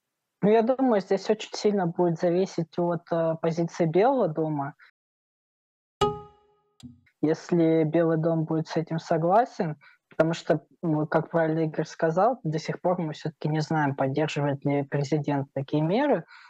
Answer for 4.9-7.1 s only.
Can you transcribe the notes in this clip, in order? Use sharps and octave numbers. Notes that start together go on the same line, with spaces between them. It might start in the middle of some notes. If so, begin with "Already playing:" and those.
G#4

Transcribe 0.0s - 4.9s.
Ну, я думаю, здесь очень сильно будет зависеть от э, позиции Белого дома.